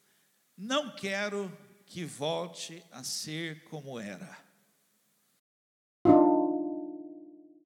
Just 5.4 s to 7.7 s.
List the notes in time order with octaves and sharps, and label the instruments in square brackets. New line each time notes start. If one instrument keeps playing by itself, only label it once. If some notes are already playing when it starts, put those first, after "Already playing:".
[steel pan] D4 D#4 F4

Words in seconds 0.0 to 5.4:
não quero que volte a ser como era.